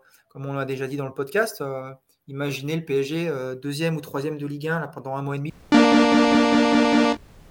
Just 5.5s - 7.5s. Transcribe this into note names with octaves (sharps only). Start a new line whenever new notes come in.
A#3 D4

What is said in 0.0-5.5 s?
comme on l'a déjà dit dans le podcast, euh, imaginez le PSG euh, deuxième ou troisième de Ligue 1 pendant un mois et demi